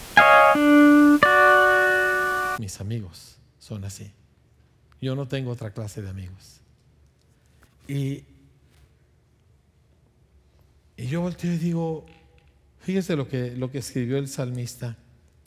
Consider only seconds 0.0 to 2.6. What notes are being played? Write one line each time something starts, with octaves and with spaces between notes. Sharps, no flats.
C#5 D#5 F5 G#5
D4
F#4 D5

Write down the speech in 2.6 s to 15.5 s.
mis amigos son así. Yo no tengo otra clase de amigos. Y, y yo volteo y digo, Fíjese lo que, lo que escribió el salmista.